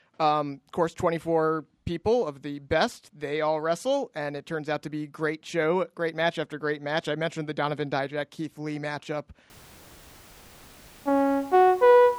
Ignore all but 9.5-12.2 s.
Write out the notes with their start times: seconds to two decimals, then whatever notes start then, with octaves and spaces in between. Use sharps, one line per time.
11.07 C#4
11.52 F#4
11.82 B4